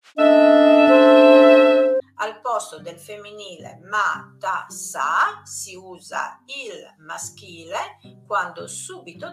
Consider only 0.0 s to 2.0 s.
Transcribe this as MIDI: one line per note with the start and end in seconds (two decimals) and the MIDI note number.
0.18 1.98 57
0.18 1.98 61
0.18 1.98 62
0.18 0.85 75
0.18 1.89 76
0.89 1.98 72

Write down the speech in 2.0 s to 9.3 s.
al posto del femminile ma, ta, sa si usa il maschile quando subito